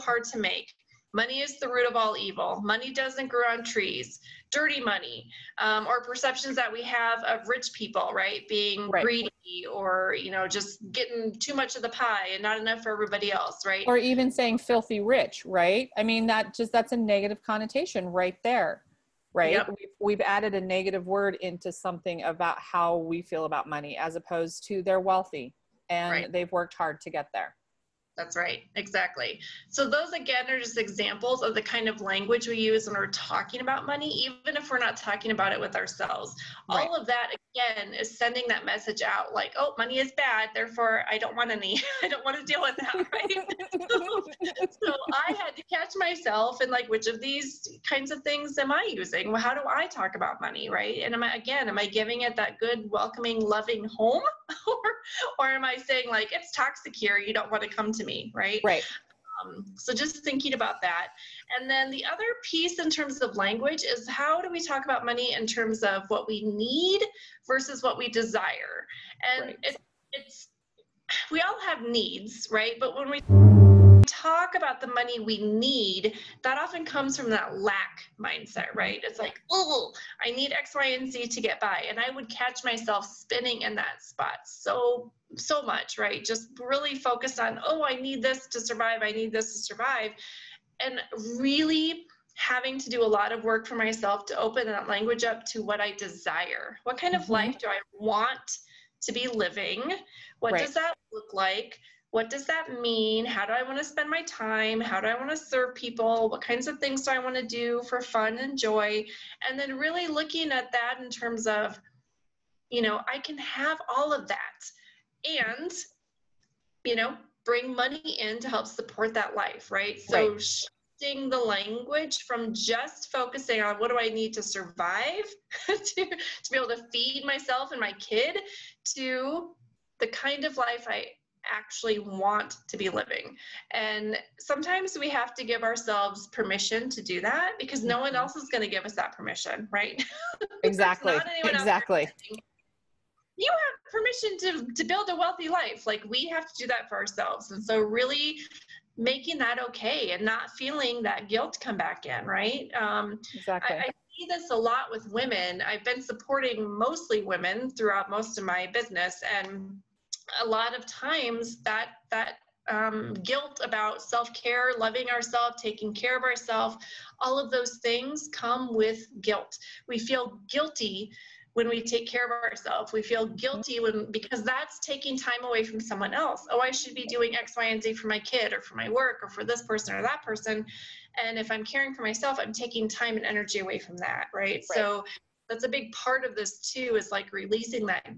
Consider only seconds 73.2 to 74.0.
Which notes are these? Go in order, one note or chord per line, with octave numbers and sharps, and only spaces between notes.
G2
G#2
G2
G2